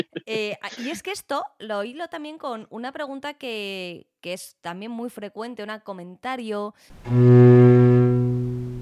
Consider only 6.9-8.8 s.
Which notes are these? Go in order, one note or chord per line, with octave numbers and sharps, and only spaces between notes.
B2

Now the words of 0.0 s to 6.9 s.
eh, y es que esto lo hilo también con una pregunta que, que es también muy frecuente, un comentario,